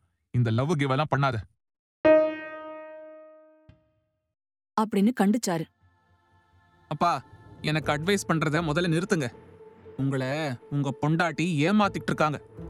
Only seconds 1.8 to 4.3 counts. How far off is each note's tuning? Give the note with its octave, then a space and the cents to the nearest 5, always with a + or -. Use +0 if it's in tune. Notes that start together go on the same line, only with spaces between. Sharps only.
D#4 +0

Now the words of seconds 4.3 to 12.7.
அப்படின்னு கண்டிச்சாரு. அப்பா எனக்கு அட்வைஸ் பண்றத முதல்ல நிறுத்துங்க. உங்களை உங்க பொண்டாட்டி ஏமாத்திட்டு இருக்காங்க.